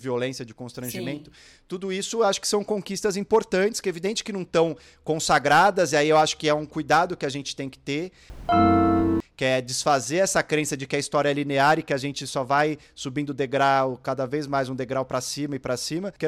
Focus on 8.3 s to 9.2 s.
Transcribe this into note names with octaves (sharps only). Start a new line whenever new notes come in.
F#2 A3 C4 E4 F5 B5 E6